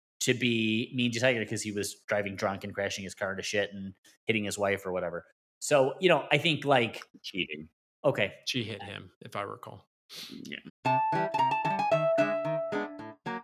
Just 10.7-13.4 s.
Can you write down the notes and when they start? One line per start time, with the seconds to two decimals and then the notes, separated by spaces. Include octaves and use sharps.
10.85 C3 A5
11.12 E3 G3
11.34 A5
11.38 C3 A#5
11.51 A5
11.65 E3 A5
11.70 G3
11.79 G#5
11.91 D#3 E5
12.18 G#3 B3 D4 E5
12.45 D#3
12.72 G#3 B3 D4
12.99 A2
13.26 F#3 A#3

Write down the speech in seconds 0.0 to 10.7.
to be mean to Tiger because he was driving drunk and crashing his car to shit and hitting his wife or whatever. So you know, I think like cheating. okay, She hit him, if I recall. Yeah.